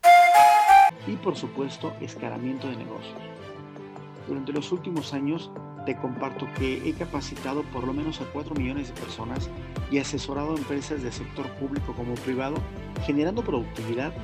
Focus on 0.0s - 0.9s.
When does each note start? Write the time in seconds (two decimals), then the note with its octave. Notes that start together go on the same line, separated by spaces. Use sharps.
0.04 F5
0.34 G#5
0.68 G5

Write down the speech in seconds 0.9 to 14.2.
y por supuesto escalamiento de negocios. Durante los últimos años te comparto que he capacitado por lo menos a 4 millones de personas y asesorado empresas del sector público como privado, generando productividad